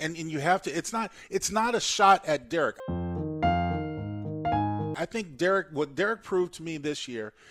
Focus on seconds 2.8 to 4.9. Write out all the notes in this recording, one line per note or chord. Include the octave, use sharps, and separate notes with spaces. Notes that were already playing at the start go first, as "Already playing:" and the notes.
Already playing: C5
F2
D#3
F2 F5
D#3
G#2
D#3
F5
G#2 G#5
D#3